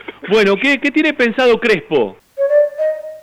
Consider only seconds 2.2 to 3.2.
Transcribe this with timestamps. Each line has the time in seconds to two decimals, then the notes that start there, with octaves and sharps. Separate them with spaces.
2.37 C#5
2.48 D5
2.78 D#5